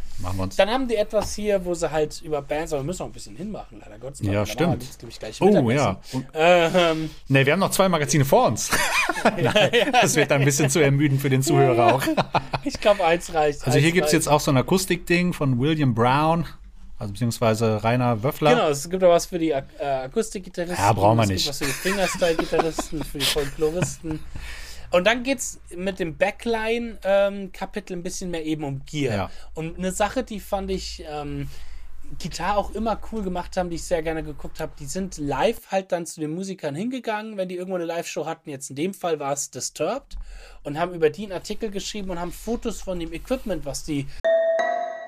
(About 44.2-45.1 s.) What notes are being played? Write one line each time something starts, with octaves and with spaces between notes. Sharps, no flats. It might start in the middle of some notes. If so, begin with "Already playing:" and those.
E5
F5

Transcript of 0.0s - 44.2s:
Machen wir uns. Dann haben die etwas hier, wo sie halt über Bands, aber wir müssen noch ein bisschen hinmachen, leider Gottes. Ja, Danach stimmt. gibt's, ich, gleich Oh, ja. Und, Ähm, ne, wir haben noch zwei Magazine vor uns. Nein, das wird dann ein bisschen zu ermüdend für den Zuhörer auch. ich glaube, eins reicht. Also hier gibt es jetzt auch so ein Akustikding von William Brown, also beziehungsweise Rainer Wöffler. Genau, es gibt auch was für die Ak äh, Akustikgitarristen. Ja, brauchen wir es nicht. Gibt was für die Fingerstyle-Gitarristen, für die Folkloristen. Und dann geht's mit dem Backline-Kapitel ein bisschen mehr eben um Gear. Ja. Und eine Sache, die fand ich ähm, Gitarre auch immer cool gemacht haben, die ich sehr gerne geguckt habe, die sind live halt dann zu den Musikern hingegangen, wenn die irgendwo eine Live-Show hatten. Jetzt in dem Fall war es Disturbed und haben über die einen Artikel geschrieben und haben Fotos von dem Equipment, was die